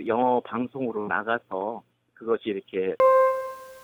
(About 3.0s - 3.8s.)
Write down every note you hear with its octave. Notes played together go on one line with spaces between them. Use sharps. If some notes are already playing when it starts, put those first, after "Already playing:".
Already playing: C5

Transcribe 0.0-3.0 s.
영어 방송으로 나가서, 그것이 이렇게